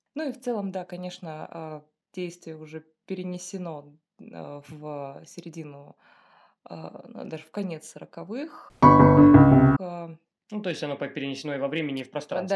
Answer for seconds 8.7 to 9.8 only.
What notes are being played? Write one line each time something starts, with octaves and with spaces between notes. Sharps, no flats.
G1 B5 C#6
G1
D3
C#2
C3